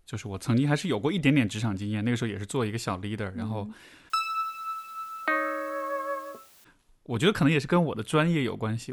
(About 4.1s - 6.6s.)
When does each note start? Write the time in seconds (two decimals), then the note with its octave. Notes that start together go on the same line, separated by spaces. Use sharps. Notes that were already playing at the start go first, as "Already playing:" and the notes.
4.13 E6
5.28 D#4 C#5